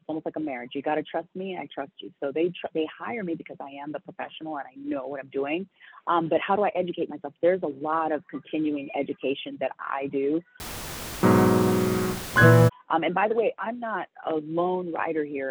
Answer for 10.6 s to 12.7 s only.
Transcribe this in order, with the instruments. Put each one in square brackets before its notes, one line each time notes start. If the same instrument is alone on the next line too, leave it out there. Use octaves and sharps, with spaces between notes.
[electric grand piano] G#2 B2 F#3
[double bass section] A#2 E3 [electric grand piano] C6 F#6 G#6